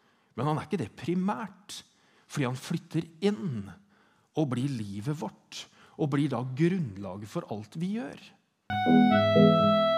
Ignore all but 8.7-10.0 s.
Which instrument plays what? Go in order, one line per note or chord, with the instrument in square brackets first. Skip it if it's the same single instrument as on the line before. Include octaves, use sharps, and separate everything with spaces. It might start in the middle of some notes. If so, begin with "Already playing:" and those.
Already playing: [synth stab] G#2 [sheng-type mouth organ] F#5
[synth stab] E3 G#3 B3
[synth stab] G#2 [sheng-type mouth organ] E5
[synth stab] E3 G#3 B3
G#2